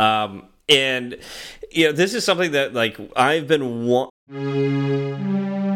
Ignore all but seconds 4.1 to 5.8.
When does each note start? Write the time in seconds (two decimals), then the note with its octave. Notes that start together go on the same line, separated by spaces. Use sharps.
4.27 C#3 G#4
5.15 G3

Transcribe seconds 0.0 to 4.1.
um, and you know, this is something that like I've been.